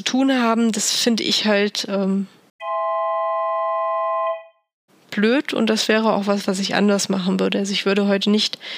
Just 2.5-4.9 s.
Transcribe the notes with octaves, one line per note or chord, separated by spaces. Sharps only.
E5 G#5 C6